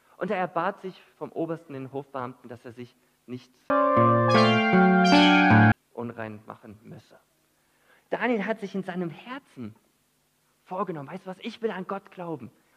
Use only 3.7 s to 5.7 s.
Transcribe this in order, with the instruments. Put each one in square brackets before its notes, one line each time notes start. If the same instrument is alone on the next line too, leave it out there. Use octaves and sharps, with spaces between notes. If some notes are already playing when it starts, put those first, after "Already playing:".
Already playing: [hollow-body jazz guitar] C#4 [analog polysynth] C5 D5
[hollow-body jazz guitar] A#2
[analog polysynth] G#5
[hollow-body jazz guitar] A3 [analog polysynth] F5 G5
[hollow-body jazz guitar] F#3
[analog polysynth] G5
[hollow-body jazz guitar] D4 [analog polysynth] F#5 G#5
[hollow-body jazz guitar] A2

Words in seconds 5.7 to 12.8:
unrein machen müsse. Daniel hat sich in seinem Herzen vorgenommen, weißt du was, ich will an Gott glauben.